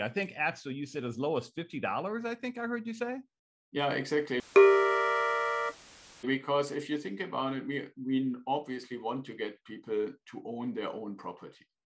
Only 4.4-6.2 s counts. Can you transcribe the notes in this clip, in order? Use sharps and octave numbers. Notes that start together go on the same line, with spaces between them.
G4 A#4 D5 E5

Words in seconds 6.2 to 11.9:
Because if you think about it, we, we obviously want to get people to own their own property